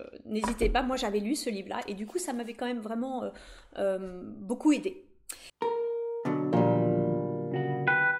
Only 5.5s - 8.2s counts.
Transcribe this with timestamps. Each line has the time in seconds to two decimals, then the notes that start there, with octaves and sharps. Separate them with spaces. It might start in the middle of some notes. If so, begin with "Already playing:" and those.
5.62 A#4
6.25 B2 D3 F#3
6.53 D#2 A#2 F3 G3
7.51 C#3 F#4 F#5
7.88 B4 G5